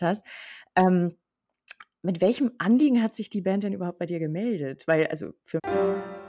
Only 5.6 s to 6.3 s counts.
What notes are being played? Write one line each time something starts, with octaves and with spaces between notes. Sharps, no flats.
F#3 G3 F4 G4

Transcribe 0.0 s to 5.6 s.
hast. Ähm, mit welchem Anliegen hat sich die Band denn überhaupt bei dir gemeldet? Weil, also für